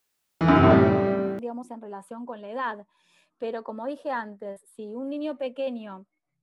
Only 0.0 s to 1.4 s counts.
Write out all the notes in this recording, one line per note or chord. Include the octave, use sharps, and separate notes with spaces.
E3
F#2
C3
A2
G3